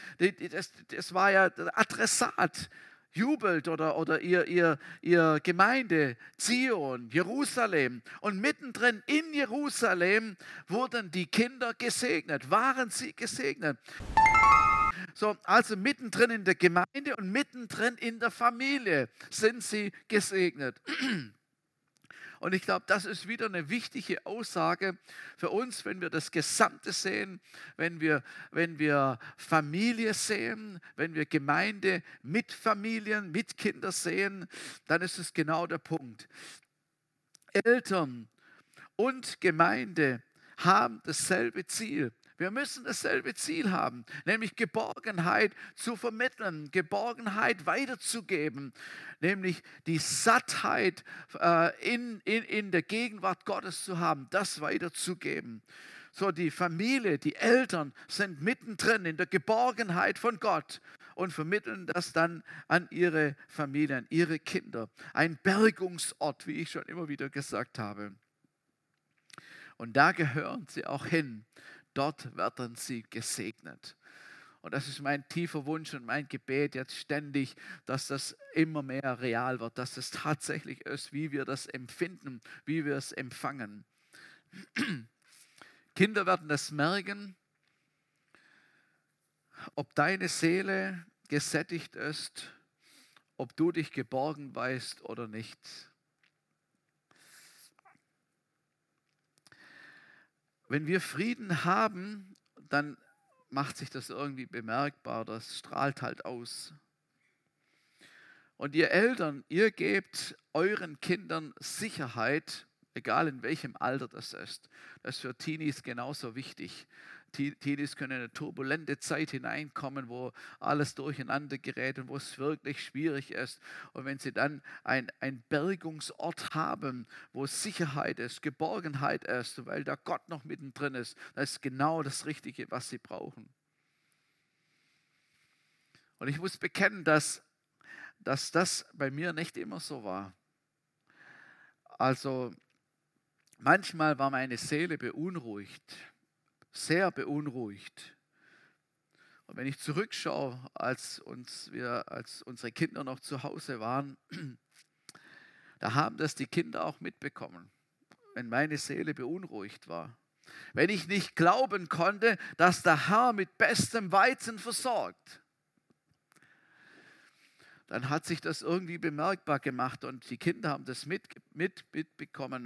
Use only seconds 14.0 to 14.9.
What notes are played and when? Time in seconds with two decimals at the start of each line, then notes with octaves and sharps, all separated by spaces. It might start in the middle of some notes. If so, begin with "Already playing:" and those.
14.17 A5
14.26 C7
14.34 E6
14.43 C#6
14.52 D#6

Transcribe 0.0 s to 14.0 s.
das, das war ja Adressat jubelt oder, oder ihr, ihr, ihr Gemeinde, Zion, Jerusalem. Und mittendrin in Jerusalem wurden die Kinder gesegnet, waren sie gesegnet.